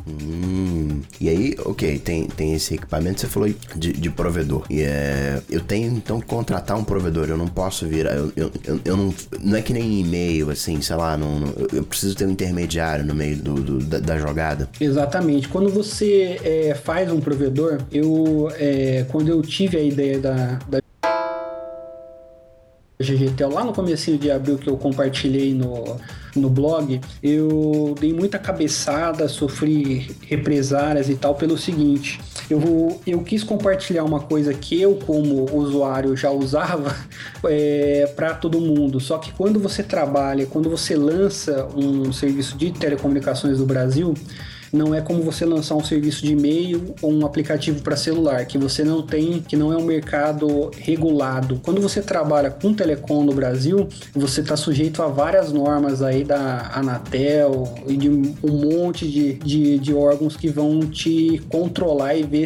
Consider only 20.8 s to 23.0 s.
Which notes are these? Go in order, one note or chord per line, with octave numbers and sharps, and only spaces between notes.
F3 E4